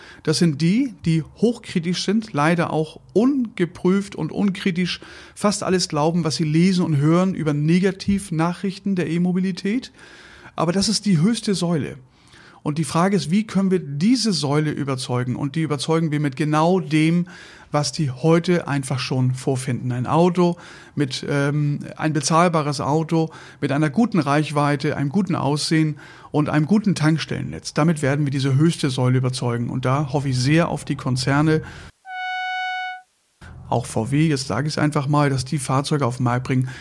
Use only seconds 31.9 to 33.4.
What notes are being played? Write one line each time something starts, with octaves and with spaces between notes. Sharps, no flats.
F#5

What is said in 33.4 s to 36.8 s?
auch VW, jetzt sage ich es einfach mal, dass die Fahrzeuge auf den Markt bringen,